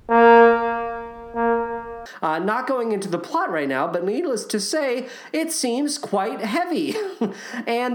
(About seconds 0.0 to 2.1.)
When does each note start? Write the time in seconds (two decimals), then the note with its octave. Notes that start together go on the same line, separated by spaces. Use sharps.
0.10 A#3
1.35 A#3